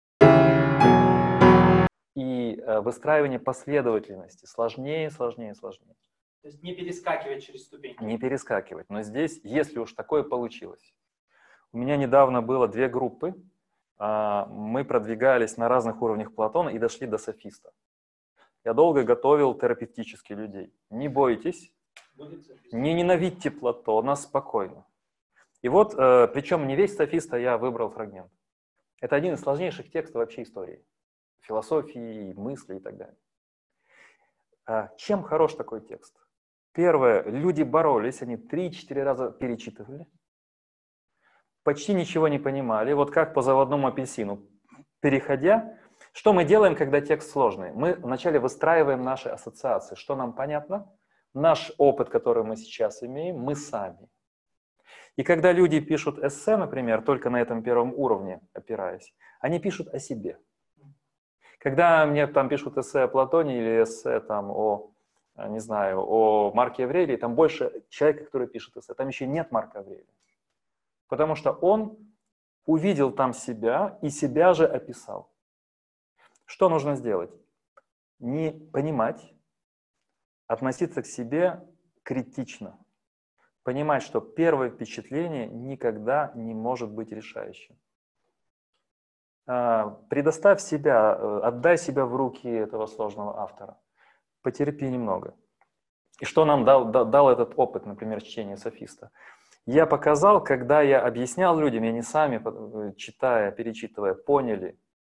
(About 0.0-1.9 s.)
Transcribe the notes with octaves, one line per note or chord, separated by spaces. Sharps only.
D#2 C#3 E3 E5
E1 E2 B2 F#3 G#5
E1 E2 B2 F#3 B5